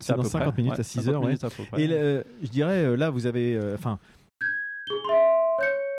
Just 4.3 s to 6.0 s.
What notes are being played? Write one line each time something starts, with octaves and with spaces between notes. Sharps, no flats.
G6 G#6
G#4 G7
E5 C6
C#5 G6 C#7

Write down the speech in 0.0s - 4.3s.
C'est dans peu 50 près. minutes Ouais, à 6 50 heures. minutes à. Et le- je dirais, euh, là, vous avez, euh, enfin,